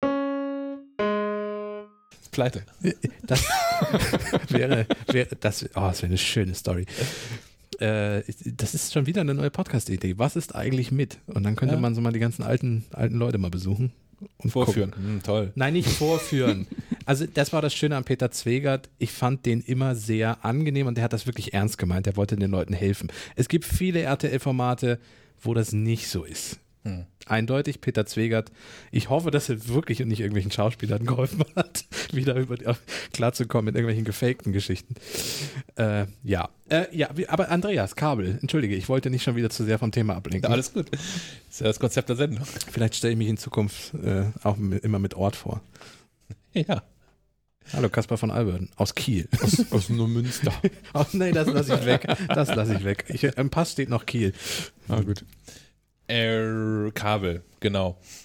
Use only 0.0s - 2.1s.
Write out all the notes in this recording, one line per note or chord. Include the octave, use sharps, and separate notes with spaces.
C#4
G#3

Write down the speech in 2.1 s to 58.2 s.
Pleite. das wäre, wäre das, oh, das wäre eine schöne Story. Äh, das ist schon wieder eine neue Podcast-Idee. Was ist eigentlich mit? Und dann könnte Ja. man so mal die ganzen alten, alten Leute mal besuchen. Und Vorführen. Hm, toll. Nein, nicht vorführen. Also das war das Schöne an Peter Zwegert. Ich fand den immer sehr angenehm und der hat das wirklich ernst gemeint. Der wollte den Leuten helfen. Es gibt viele RTL-Formate, wo das nicht so ist. Eindeutig Peter Zwegert. Ich hoffe, dass er wirklich und nicht irgendwelchen Schauspielern geholfen hat, wieder über die, klarzukommen mit irgendwelchen gefakten Geschichten. Äh, ja, äh, ja, aber Andreas Kabel, entschuldige, ich wollte nicht schon wieder zu sehr vom Thema ablenken. Alles gut. Das ist ja das Konzept der Sendung. Vielleicht stelle ich mich in Zukunft äh, auch mit, immer mit Ort vor. Ja. Hallo, Kaspar von Alberden aus Kiel. Aus nur Münster. Oh, nee, das lasse ich weg. Das lasse ich weg. Ich, Im Pass steht noch Kiel. Ah, gut. Äh, Kabel, genau.